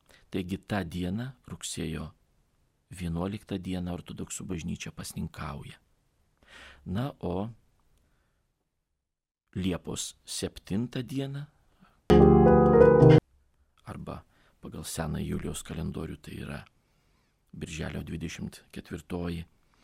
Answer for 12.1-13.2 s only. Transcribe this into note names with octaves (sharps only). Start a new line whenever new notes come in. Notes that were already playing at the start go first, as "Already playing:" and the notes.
Already playing: D2 D3 F3 G#4
G4
B4
A#4
B4
C3 D#3